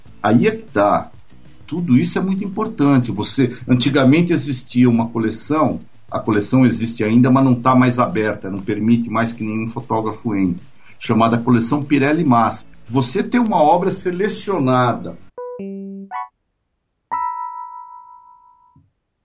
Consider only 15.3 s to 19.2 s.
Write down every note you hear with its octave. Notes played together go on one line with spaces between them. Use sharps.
B4
G3
F#5 A5 B5 C#6
A#5 B5 E6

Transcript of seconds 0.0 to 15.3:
aí é que tá. Tudo isso é muito importante. Você antigamente existia uma coleção, a coleção existe ainda, mas não está mais aberta, não permite mais que nenhum fotógrafo entre, chamada coleção Pirelli Masp. Você ter uma obra selecionada